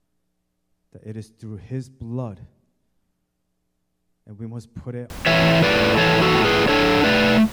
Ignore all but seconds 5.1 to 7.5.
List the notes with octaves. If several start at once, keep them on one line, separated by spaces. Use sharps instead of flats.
E3 C#5 E5
A2 B4 D5
E3 A4 C#5
F#4 A4
A2
G#4 B4
D4 A4 C#5
A3 B4 D5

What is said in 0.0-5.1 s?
That it is through His blood, and we must put it